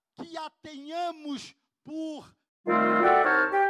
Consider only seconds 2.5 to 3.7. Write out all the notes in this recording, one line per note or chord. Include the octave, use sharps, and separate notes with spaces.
D#3 G3 A3 C4 F4
F#4 A4 D5 E5 F#5 G5
C2 D#4 C5 C#5 A5 F6
G4 G5